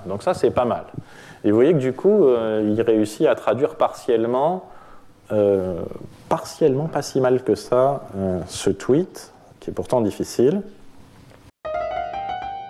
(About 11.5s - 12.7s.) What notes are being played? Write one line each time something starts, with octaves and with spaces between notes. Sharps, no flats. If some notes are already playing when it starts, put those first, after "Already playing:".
D#5
F5
E5
F#5
F5
G5
F#5
G5